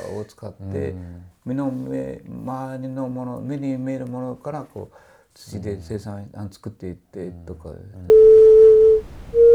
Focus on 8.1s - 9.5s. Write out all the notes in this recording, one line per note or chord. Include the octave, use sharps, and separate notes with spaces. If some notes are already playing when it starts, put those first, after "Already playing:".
Already playing: A4
A#4